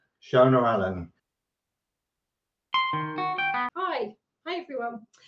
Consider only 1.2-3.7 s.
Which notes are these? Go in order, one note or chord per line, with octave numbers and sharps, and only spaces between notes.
C6
D#3
F#4
G5
B3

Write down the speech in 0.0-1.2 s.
Shona Allen.